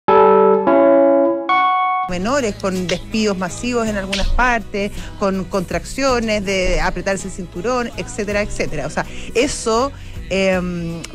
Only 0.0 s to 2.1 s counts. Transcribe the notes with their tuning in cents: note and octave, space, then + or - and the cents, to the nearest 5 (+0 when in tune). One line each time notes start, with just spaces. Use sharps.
G3 -20 A4 -10 G#5 +0
C#4 +0 E4 +25
F#5 +0 C#6 +0